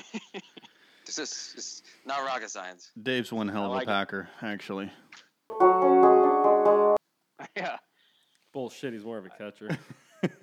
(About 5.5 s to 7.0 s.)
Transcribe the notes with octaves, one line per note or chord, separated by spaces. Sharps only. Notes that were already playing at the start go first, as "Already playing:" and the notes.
Already playing: A3
F#3 F#4
C#4
G#3 G#4
D4
G#3
G#3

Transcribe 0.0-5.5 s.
this is it's not rocket science. Dave's one hell of like a it. packer, actually.